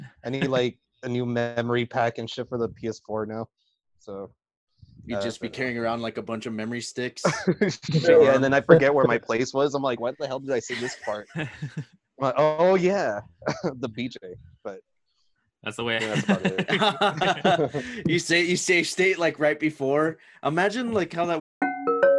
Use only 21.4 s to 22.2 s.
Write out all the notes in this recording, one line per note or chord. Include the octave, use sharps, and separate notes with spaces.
C#4 F#5
A#4
C#5